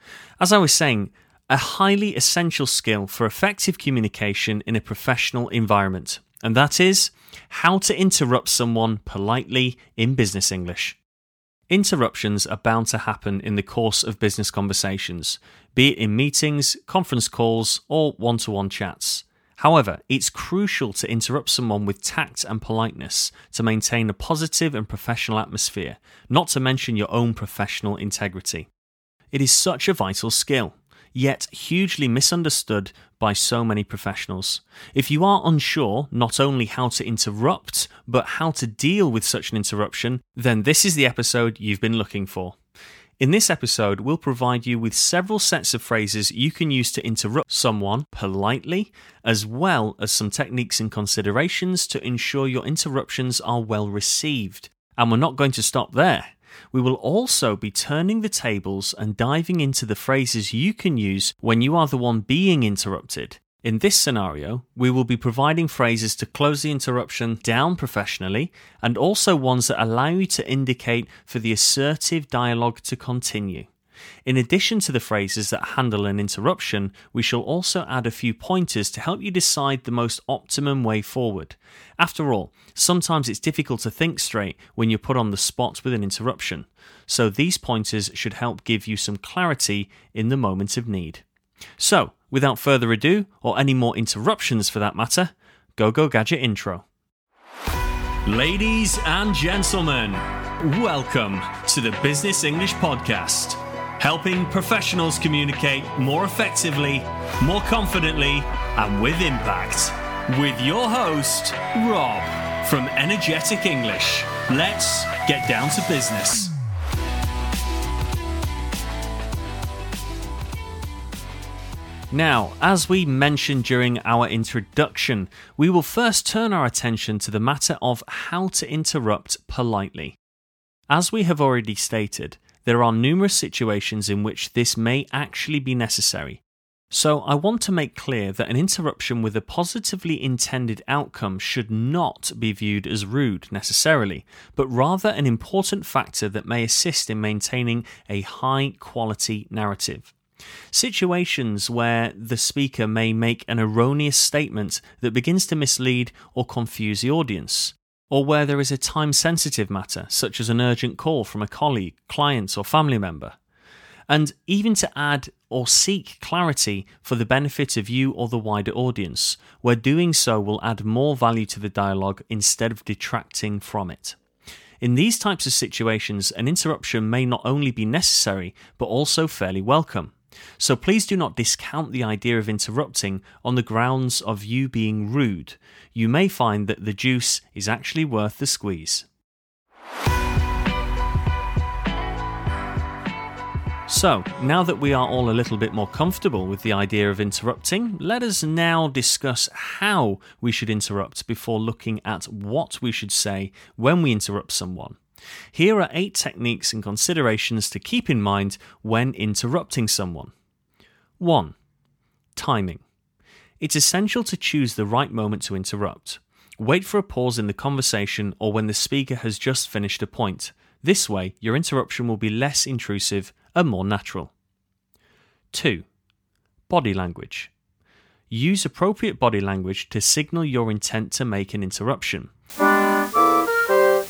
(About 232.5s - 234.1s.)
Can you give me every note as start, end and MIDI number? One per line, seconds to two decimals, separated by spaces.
232.59 233.04 55
232.59 233.04 56
232.59 233.04 59
232.59 233.04 62
233.15 233.41 40
233.15 233.41 58
233.15 233.41 64
233.15 233.41 69
233.15 233.41 86
233.47 233.68 70
233.47 233.68 89
233.69 233.98 55
233.69 233.98 67
233.69 233.98 72